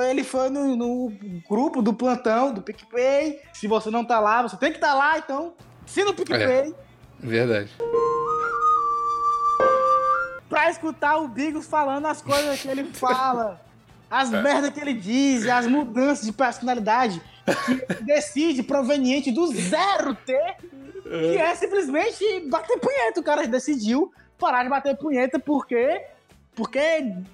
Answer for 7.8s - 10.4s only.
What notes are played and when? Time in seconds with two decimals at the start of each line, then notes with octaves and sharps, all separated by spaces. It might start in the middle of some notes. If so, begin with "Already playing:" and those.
Already playing: A#4
7.93 A#4 C6
8.26 D#6
8.43 F6
8.52 D6
8.59 D#6
8.76 D6
9.60 C5
10.14 F6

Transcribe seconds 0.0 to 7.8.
ele foi no, no grupo do plantão, do PicPay. Se você não tá lá, você tem que estar lá, então. Se no PicPay, Verdade.